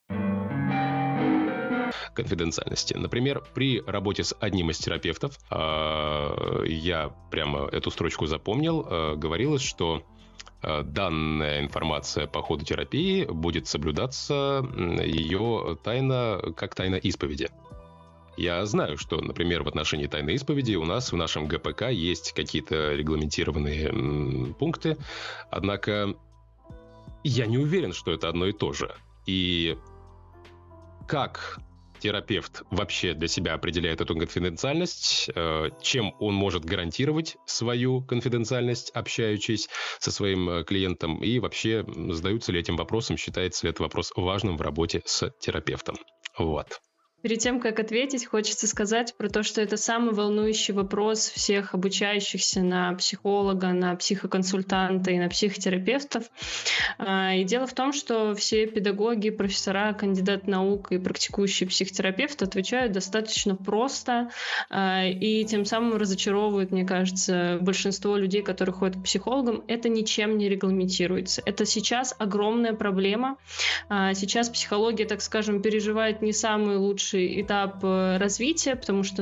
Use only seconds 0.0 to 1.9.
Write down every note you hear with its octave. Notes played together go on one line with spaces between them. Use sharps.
G2 A3
C#3
C#3 C#4 A#4 G5
A3 B3 C4 D#4 A4
A#4 C5
B3 A#4 B4